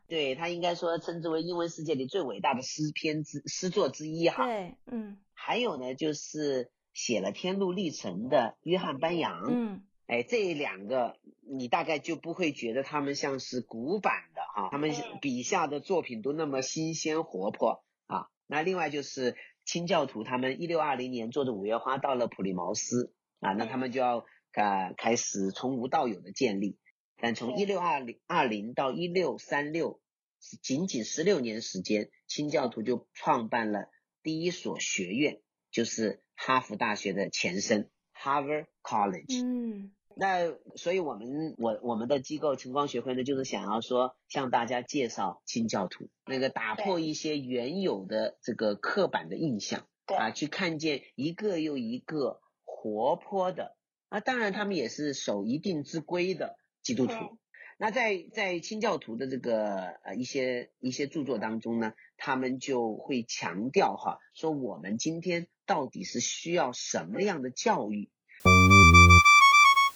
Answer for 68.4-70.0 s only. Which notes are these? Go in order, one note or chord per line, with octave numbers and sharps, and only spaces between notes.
F#2 D6
G2 D6
E2
F2 D6
D6
D6
C#6
D6
C#6
C#6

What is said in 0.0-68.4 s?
对他应该说称之为英文世界里最伟大的诗篇之诗作之一哈。对，嗯。还有呢，就是写了《天路历程》的约翰班扬。嗯。哎，这两个你大概就不会觉得他们像是古板的哈，他们笔下的作品都那么新鲜活泼啊。那另外就是。清教徒他们一六二零年坐着五月花到了普利茅斯啊，那他们就要啊开始从无到有的建立。但从一六二零二零到一六三六，仅仅十六年时间，清教徒就创办了第一所学院，就是哈佛大学的前身 Harvard College。嗯。那所以，我们我我们的机构晨光学会呢，就是想要说向大家介绍清教徒，那个打破一些原有的这个刻板的印象，啊，去看见一个又一个活泼的啊，当然他们也是守一定之规的基督徒。那在在清教徒的这个呃一些一些著作当中呢，他们就会强调哈，说我们今天到底是需要什么样的教育？